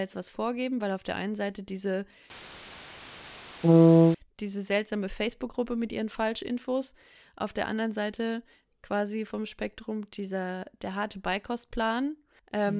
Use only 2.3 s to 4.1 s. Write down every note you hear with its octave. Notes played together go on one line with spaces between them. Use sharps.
E3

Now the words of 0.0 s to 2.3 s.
jetzt was vorgeben, weil auf der einen Seite diese,